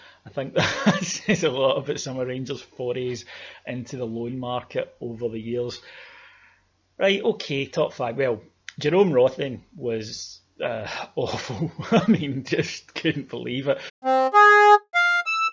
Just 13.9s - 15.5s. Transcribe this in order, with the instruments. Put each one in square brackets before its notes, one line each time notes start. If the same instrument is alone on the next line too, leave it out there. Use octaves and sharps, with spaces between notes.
[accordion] C4
G#4
F5
E6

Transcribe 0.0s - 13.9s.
I think that says a lot about some of Rangers' forays into the loan market over the years. Right, okay, top five. Well, Jerome Rothen was uh, awful. I mean, just couldn't believe it.